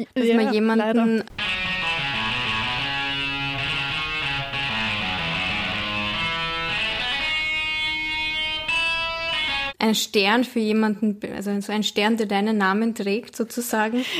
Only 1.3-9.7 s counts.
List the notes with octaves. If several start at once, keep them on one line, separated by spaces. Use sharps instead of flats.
G#3
F#3
F#3
E3
C#3
A2
B2
A2
B2
C#3
C#3
D#3
C#3
D#3
C#3
C#3
A2
G#2
F#2
E2
F#2
G#2
F#2
G#2
E3
G#3
A3
C#4
B3
C#4
D#4
E4
D#4
C#4